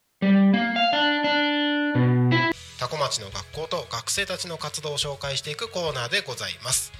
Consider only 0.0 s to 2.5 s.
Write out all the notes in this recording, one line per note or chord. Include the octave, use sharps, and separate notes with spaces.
G3
A#3
F5
D4
D4
B2
E4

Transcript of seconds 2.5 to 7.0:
タコ町の学校と学生たちの活動を紹介していくコーナーでございます。